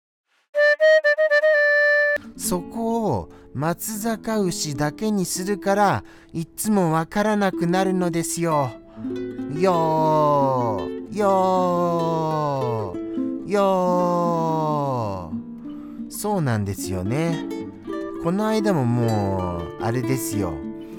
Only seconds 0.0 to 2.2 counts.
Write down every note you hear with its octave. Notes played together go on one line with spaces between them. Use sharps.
D5
D#5
D5
D#5
D5
D#5
D5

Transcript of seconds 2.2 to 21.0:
そこを松坂牛だけにするからいっつもわからなくなるのですよ。よーよーよー。そうなんですよね。この間ももうあれですよ。